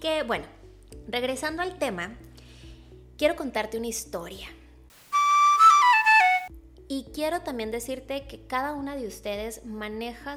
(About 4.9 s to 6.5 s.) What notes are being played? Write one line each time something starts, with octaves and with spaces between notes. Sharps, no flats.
D6
E6
D6
B5
A5
A5
F#5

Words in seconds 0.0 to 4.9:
que, bueno, regresando al tema, quiero contarte una historia.